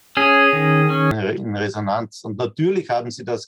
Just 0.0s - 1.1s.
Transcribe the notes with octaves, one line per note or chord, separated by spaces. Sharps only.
C#4 G#4
D#3
C#4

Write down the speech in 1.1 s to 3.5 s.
in, Resonanz. Und natürlich haben sie das